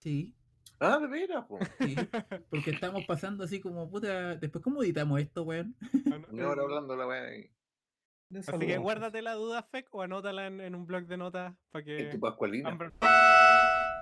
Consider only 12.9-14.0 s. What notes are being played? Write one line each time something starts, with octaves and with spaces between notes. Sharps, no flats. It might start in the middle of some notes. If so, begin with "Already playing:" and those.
E5 F#5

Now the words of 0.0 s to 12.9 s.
Sí, Ah, de veras, po. sí. Porque estamos pasando así como, puta, después, ¿cómo editamos esto, weón? Y ahora hablando la. De Así que guárdate la duda, Fec, o anótala en, en un blog de notas para En que tu Pascualina. Amber